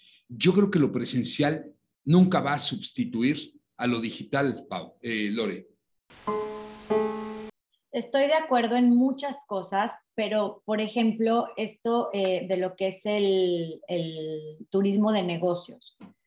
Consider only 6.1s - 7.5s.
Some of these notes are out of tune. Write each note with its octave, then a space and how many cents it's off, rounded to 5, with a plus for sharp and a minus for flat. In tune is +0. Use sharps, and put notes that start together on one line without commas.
G#3 +45 C6 -20
A3 -25 G#4 -20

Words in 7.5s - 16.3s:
Estoy de acuerdo en muchas cosas, pero por ejemplo, esto eh, de lo que es el, el turismo de negocios.